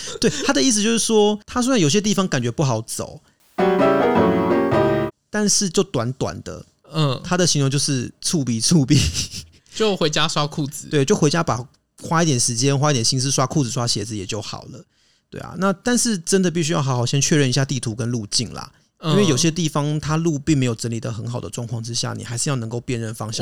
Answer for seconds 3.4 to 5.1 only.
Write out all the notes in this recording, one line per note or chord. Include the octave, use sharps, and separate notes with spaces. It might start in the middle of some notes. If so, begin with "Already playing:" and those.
F#3 G3 F#4 G4
C#3 G3 C#4 E4 G4 E5
B3 E4 G#4 A#4
F2 A2 F#3 A3 C#4
F3 A#3 C#4 G4
C#2 A2 G4 D#5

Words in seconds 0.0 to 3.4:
对，他的意思就是说，他虽然有些地方感觉不好走，